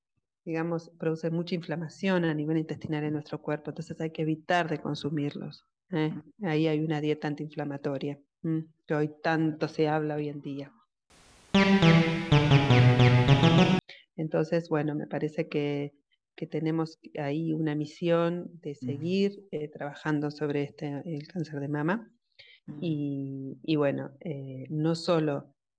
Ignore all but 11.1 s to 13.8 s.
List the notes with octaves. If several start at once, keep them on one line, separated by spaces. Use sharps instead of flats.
G3
E3
D3
C#3
B2
B2
C#3
E3
F#3